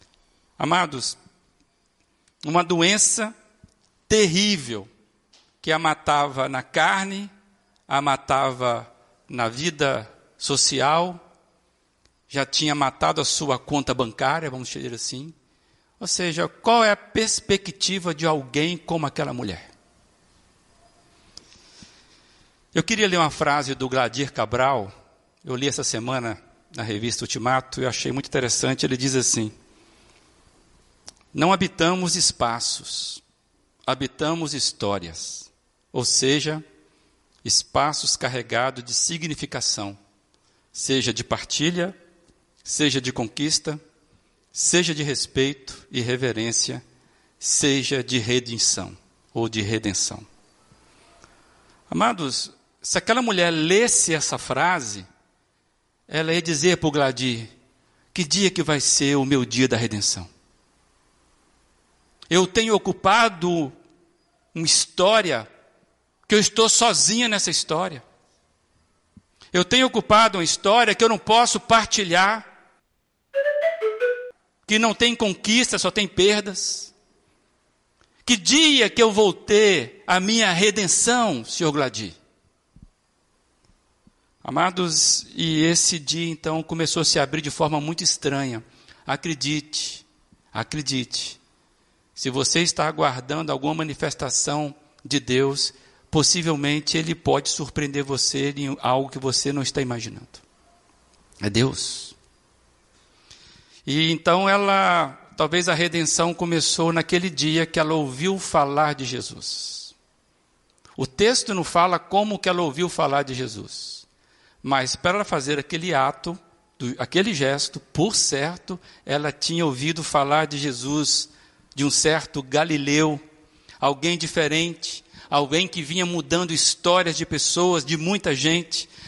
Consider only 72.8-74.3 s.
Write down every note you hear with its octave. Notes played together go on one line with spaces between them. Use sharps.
C#5
D5
E5
A4
B4